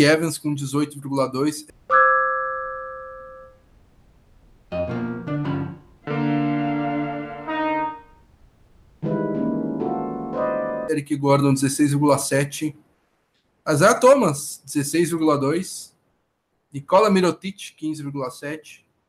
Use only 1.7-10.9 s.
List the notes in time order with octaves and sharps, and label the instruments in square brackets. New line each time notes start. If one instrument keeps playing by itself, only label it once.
[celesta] C5 D6 E6 F#6 G#6
[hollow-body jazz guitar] F2 D#5
B2 F3 A#3
D3 D4
G2 D3 F3 C#4 B5
[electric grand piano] D3 A#3 [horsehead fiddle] D4 F5
[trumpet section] D#4
[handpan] D#3 E3 G3 G#3 E4 B4
A#3 C#4
F4 F#4 A4
B4 C5 D5 D#5